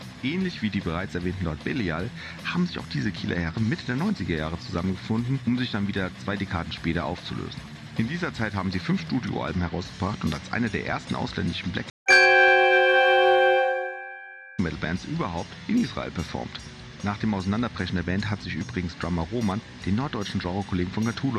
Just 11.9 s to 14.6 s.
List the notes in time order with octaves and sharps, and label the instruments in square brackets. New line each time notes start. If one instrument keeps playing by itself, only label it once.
[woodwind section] F#4 C5 G5 [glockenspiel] G6 G#6 D7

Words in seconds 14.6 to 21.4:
Metal Bands überhaupt in Israel performt. Nach dem Auseinanderbrechen der Band hat sich übrigens Drummer Roman den norddeutschen Genrekollegen von Cthulhu